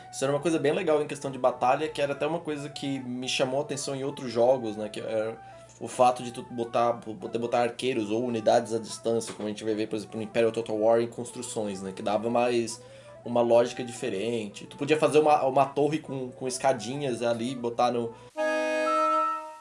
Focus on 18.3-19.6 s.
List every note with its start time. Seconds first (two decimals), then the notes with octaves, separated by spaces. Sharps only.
18.38 C4 D#4 B4 G#5
18.86 D#5 A#5 E6